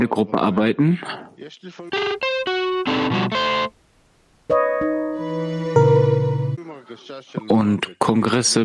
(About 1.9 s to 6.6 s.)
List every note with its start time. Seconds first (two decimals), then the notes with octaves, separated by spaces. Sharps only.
1.93 G4 G#4
2.23 C5
2.47 F#4
2.87 C4 D4 D#4 A4
3.10 B2 F3 G3 F#4
3.32 A3 C5
4.50 B4 C#5 D#5
4.81 D#4
5.16 E3 B4
5.76 A#2 C#3 A#4